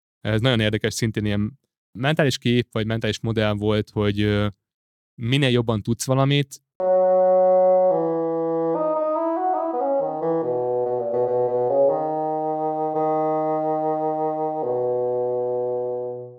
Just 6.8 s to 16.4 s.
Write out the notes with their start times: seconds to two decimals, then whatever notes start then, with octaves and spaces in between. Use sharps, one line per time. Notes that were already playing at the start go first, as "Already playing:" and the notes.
Already playing: F#3
7.91 E3
8.75 D#4
8.96 D#4
9.16 E4
9.37 F#4
9.54 D#4
9.59 E4
9.73 B3
9.80 C#4
10.01 D#3
10.21 E3
10.42 B2
10.85 B2
10.99 A#2
11.13 B2
11.27 B2
11.48 B2
11.69 C#3
11.90 D#3
12.95 D#3
14.63 B2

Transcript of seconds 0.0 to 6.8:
Ez nagyon érdekes, szintén ilyen mentális kép, vagy mentális modell volt, hogy minél jobban tudsz valamit,